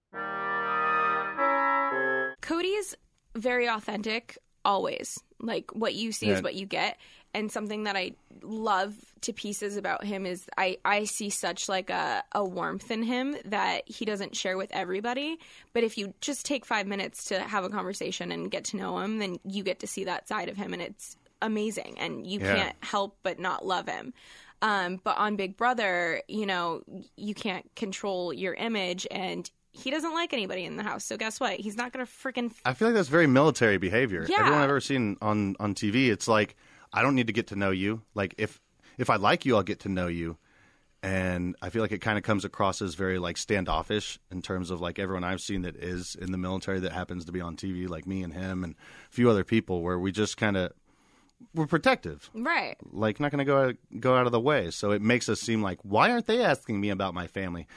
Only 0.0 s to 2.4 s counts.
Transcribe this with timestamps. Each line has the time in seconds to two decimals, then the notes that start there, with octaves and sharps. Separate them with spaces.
0.14 D#2 D#3 G3
0.68 D#6
1.38 C#4 E4 A#5
1.91 C3 A4 G#6